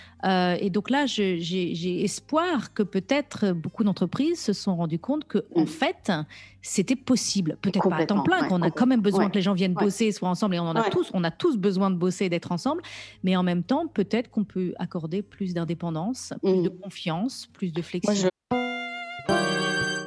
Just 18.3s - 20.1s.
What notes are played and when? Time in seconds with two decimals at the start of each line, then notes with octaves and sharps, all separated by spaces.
18.51 B3 F5
19.29 D#3 F#3 G3 E4 F4 G4 C#5 G6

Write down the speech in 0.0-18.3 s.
Euh, et donc là, j'ai espoir que peut-être beaucoup d'entreprises se sont rendues compte que en mm. fait, c'était possible. Peut-être pas à temps plein, qu'on a quand même besoin que les gens viennent bosser, soient ensemble, et on en a tous, on a tous besoin de bosser, d'être ensemble. Mais en même temps, peut-être qu'on peut accorder plus d'indépendance, plus mm. de confiance, plus de flexibilité.